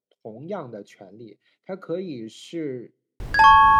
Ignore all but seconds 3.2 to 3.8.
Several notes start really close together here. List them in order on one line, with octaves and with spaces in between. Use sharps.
G#6 A5 C#6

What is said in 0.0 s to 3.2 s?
同样的权利，它可以是，